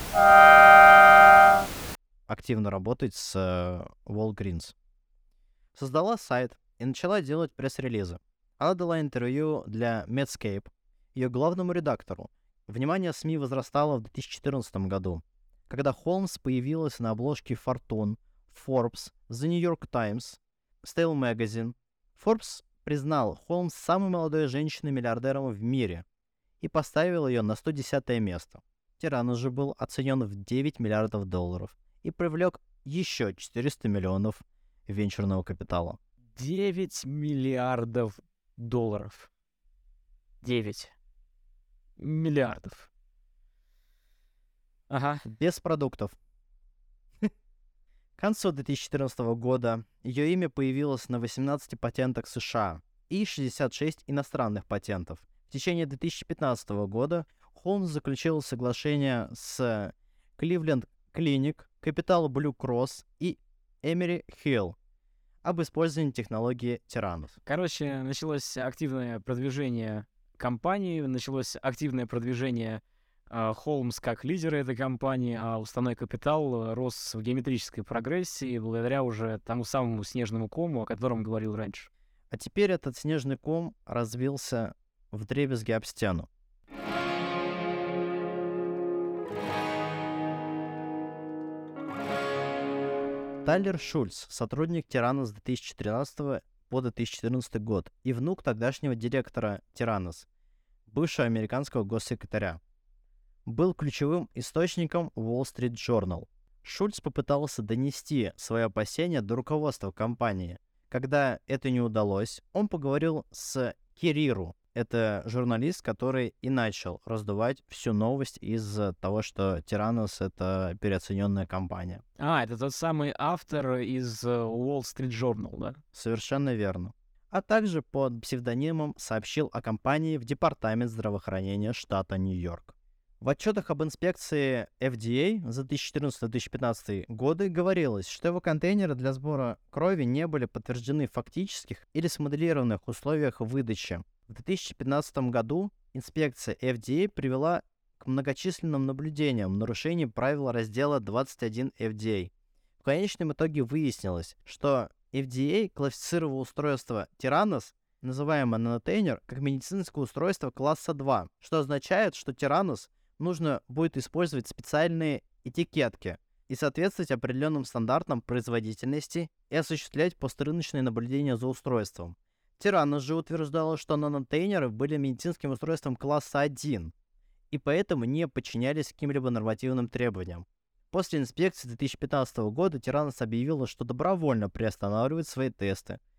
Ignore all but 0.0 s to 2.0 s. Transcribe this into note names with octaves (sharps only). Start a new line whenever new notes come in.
G3 D#5 F5 G5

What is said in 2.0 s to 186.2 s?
активно работать с э, Walgreens. Создала сайт и начала делать пресс-релизы. Она дала интервью для Medscape, ее главному редактору. Внимание СМИ возрастало в 2014 году, когда Холмс появилась на обложке Fortune, Forbes, The New York Times, Style Magazine. Forbes признал Холмс самой молодой женщиной-миллиардером в мире– и поставил ее на 110 место. Тиран уже был оценен в 9 миллиардов долларов и привлек еще 400 миллионов венчурного капитала. 9 миллиардов долларов. 9 миллиардов. Ага. Без продуктов. К концу 2014 года ее имя появилось на 18 патентах США и 66 иностранных патентов– течение 2015 года Холмс заключил соглашение с Cleveland Clinic, Capital Blue Cross и Эмери Hill об использовании технологии тиранов. Короче, началось активное продвижение компании, началось активное продвижение а, Холмс как лидер этой компании, а уставной капитал рос в геометрической прогрессии благодаря уже тому самому снежному кому, о котором говорил раньше. А теперь этот снежный ком развился в дребезги об стену. Тайлер Шульц, сотрудник Тиранос с 2013 по 2014 год и внук тогдашнего директора Тиранос, бывшего американского госсекретаря. Был ключевым источником Wall Street Journal. Шульц попытался донести свои опасения до руководства компании. Когда это не удалось, он поговорил с Кириру, это журналист, который и начал раздувать всю новость из того, что Тиранос— это переоцененная компания. А, это тот самый автор из э, Wall Street Journal, да? Совершенно верно. А также под псевдонимом сообщил о компании в Департамент здравоохранения штата Нью-Йорк. В отчетах об инспекции FDA за 2014-2015 годы говорилось, что его контейнеры для сбора крови не были подтверждены в фактических или смоделированных условиях выдачи, в 2015 году инспекция FDA привела к многочисленным наблюдениям нарушений правил раздела 21 FDA. В конечном итоге выяснилось, что FDA классифицировал устройство Tyrannus, называемое нанотейнер, как медицинское устройство класса 2, что означает, что Tyrannus нужно будет использовать специальные этикетки и соответствовать определенным стандартам производительности и осуществлять пострыночные наблюдения за устройством. Тиранос же утверждала, что нанотейнеры были медицинским устройством класса 1 и поэтому не подчинялись каким-либо нормативным требованиям. После инспекции 2015 года Тиранос объявила, что добровольно приостанавливает свои тесты,